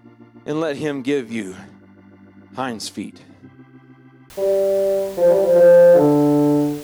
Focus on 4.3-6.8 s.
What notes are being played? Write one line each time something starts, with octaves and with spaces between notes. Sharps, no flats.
G3
F3
G3
F3
F3
D3